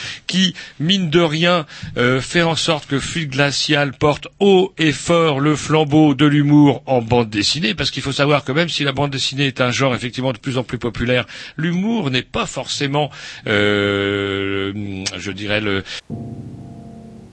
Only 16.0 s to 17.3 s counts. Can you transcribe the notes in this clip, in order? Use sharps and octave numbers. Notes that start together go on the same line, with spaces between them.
F#1 B1 A2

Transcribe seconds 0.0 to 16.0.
qui, mine de rien, euh, fait en sorte que Fluide Glacial porte haut et fort le flambeau de l'humour en bande dessinée, parce qu'il faut savoir que même si la bande dessinée est un genre effectivement de plus en plus populaire, l'humour n'est pas forcément, euh, je dirais le,